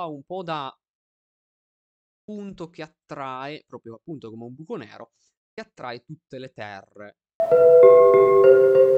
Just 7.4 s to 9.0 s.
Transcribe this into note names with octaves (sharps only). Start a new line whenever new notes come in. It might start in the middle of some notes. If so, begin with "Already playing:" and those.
Already playing: E5
B4
G4
G4
C5
C5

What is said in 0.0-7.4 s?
un po' da punto che attrae, proprio appunto come un buco nero, che attrae tutte le terre